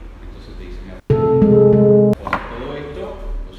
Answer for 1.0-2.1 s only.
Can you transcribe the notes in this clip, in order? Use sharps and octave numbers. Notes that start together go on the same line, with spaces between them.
C3 A4
G#3
G#3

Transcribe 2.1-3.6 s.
podés todo esto, vos